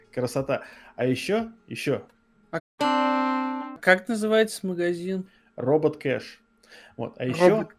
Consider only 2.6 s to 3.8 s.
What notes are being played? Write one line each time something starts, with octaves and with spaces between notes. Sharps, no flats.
C4 D4